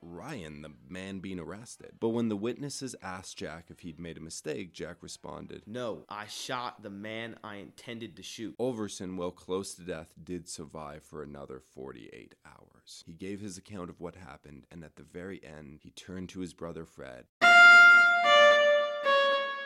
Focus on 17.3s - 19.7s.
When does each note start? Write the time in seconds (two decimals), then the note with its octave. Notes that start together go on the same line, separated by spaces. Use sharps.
17.42 F5
18.24 D5
19.05 C#5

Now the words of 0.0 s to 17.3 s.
Ryan, the man being arrested. But when the witnesses asked Jack if he'd made a mistake, Jack responded, No, I shot the man I intended to shoot. Overson, while close to death, did survive for another 48 hours. He gave his account of what happened, and at the very end, he turned to his brother Fred